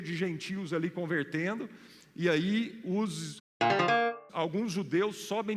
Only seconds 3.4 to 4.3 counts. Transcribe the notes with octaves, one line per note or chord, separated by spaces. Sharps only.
A#2
G3
F3
A#3